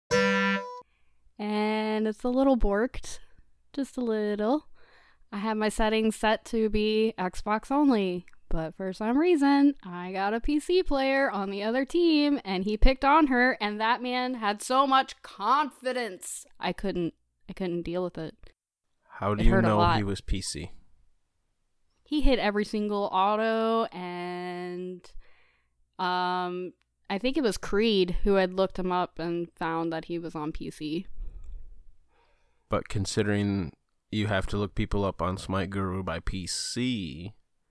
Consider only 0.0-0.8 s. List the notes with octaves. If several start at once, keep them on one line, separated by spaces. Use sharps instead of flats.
G3 B4